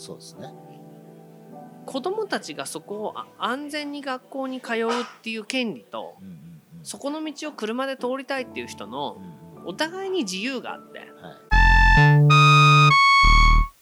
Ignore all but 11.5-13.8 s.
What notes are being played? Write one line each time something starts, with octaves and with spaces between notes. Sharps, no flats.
F1 A5
D3
D#6
C#6
D#1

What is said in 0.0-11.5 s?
そうですね子どもたちがそこをあ安全に学校に通うっていう権利とそこの道を車で通りたいっていう人のお互いに自由があってはい。